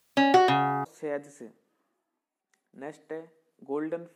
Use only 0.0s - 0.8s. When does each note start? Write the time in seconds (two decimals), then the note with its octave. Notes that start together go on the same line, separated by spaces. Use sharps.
0.17 C#4
0.34 F#4
0.48 C#3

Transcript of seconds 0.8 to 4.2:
शहद से। नेक्स्ट है golden